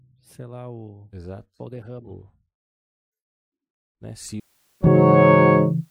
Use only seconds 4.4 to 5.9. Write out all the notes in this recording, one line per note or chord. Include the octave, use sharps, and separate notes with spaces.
G#2 C#3 E3 F#3 C#5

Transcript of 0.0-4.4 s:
sei lá, o Exato. Valderrama. O... Né? See